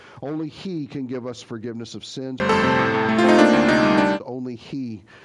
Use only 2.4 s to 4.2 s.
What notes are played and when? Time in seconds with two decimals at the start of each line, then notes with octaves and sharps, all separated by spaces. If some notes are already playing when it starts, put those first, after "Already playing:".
Already playing: G1 G3 A3 C5
2.49 F2 A4
2.64 C3
2.79 A2
2.94 A2
3.09 A3
3.18 F4
3.24 C4 D#4
3.38 A#3 D4
3.53 D2
3.68 C3 D#4
3.83 G3
3.98 D4